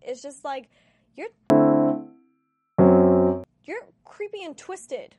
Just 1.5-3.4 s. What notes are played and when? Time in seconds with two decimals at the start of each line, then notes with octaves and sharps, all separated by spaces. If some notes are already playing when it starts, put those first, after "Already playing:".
Already playing: D3 A3 C4 E4
2.78 F#2 F#3 C4